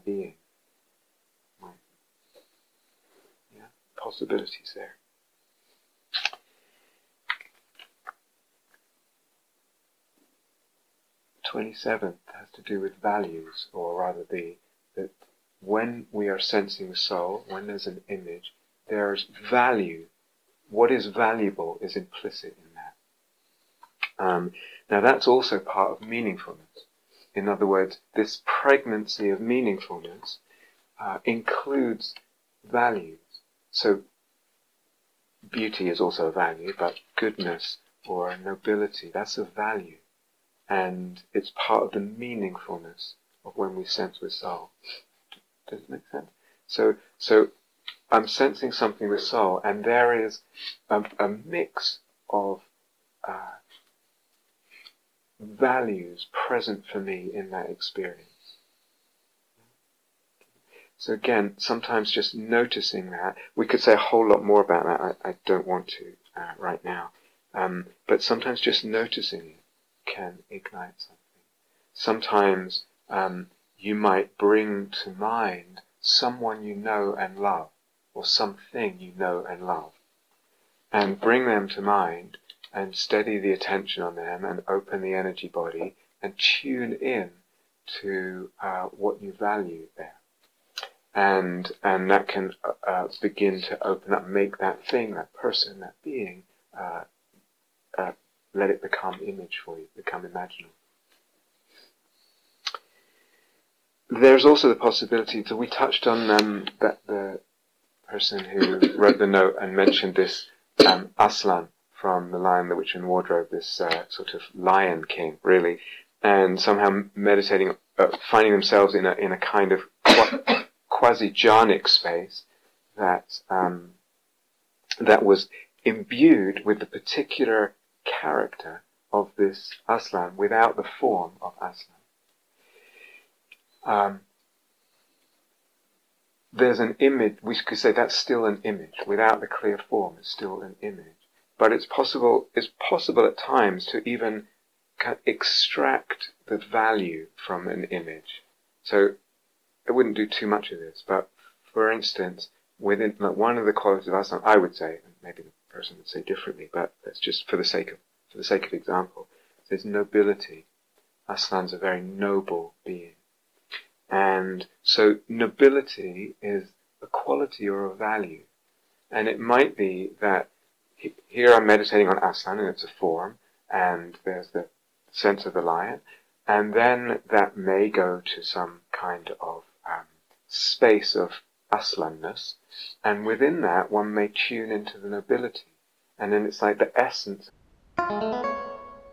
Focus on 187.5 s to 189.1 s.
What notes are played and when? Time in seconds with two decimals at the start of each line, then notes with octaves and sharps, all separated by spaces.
187.99 F4
188.10 G#3
188.21 A3
188.33 B3
188.44 C#5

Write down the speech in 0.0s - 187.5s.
being. My, yeah, possibilities there. Twenty seventh has to do with values, or rather the, that when we are sensing soul, when there's an image, there's value. What is valuable is implicit in that. Um, now that's also part of meaningfulness. In other words, this pregnancy of meaningfulness uh, includes values. So beauty is also a value, but goodness or nobility, that's a value. And it's part of the meaningfulness of when we sense with soul. Does it make sense? So, so I'm sensing something with soul, and there is a, a mix of uh, values present for me in that experience. So again, sometimes just noticing that, we could say a whole lot more about that. I, I don't want to uh, right now. Um, but sometimes just noticing it can ignite something. Sometimes um, you might bring to mind someone you know and love, or something you know and love, and bring them to mind and steady the attention on them and open the energy body and tune in to uh, what you value there. And, and that can uh, uh begin to open up, make that thing, that person, that being, uh, uh, let it become image for you, become imaginal. There's also the possibility that we touched on um, that the person who wrote the note and mentioned this um, Aslan from The Lion, the Witch, and Wardrobe, this uh, sort of lion king, really, and somehow meditating, uh, finding themselves in a in a kind of quasi jhanic space that um, that was imbued with the particular character of this Aslan without the form of Aslan. Um, there's an image, we could say that's still an image, without the clear form, it's still an image. But it's possible, it's possible at times to even extract the value from an image. So I wouldn't do too much of this, but for instance, within like one of the qualities of Aslan, I would say, maybe person would say differently, but that's just for the sake of for the sake of example, there's nobility. Aslan's a very noble being. And so nobility is a quality or a value. And it might be that here I'm meditating on Aslan and it's a form, and there's the sense of the lion, and then that may go to some kind of um, space of Aslanness, and within that one may tune into the nobility. And then it's like the essence